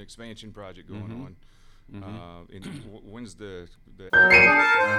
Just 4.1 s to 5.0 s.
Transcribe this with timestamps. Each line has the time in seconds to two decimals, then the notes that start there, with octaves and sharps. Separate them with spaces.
4.13 F#3 G6
4.30 C7 C#7 D#7
4.46 D4 G#4
4.58 A#4 A5
4.78 G#2 C5